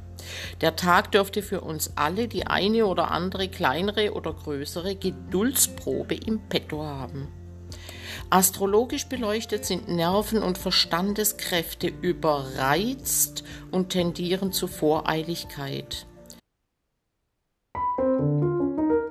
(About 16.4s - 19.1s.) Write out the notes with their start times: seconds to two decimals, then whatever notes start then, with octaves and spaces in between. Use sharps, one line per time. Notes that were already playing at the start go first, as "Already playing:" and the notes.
17.75 B5
17.98 C4
18.19 D3
18.42 F4
18.60 C#4
18.78 D#4
18.90 A#4